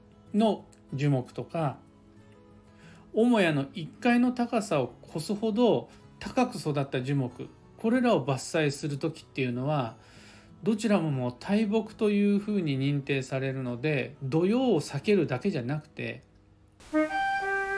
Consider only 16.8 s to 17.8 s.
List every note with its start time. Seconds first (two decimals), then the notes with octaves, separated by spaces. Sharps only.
16.92 D#4
17.09 G5
17.41 G4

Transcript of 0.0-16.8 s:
の樹木とか 母屋の1階の高さを越すほど高く育った樹木 これらを伐採する時っていうのはどちらももう大木というふうに認定されるので土曜を避けるだけじゃなくて